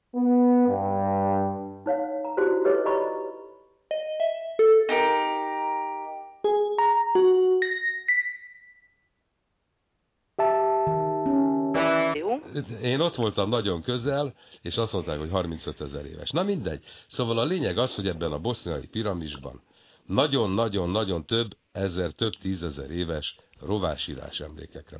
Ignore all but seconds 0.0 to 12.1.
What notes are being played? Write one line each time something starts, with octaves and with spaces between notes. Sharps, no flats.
B3
G2
D#4 C#5 F5 F#5
A#5
D#4 E4 F#4 G4 C5 D5
G4 A4 B4 C#5 D#5 D6
D5 D#5 A#5 B5 C#6
D#5
E5
A4
D#4 G4 A#4
G#4
A#5
F#4
A#6
B6
G4 E5 A5
D#3
C#4
E3 D5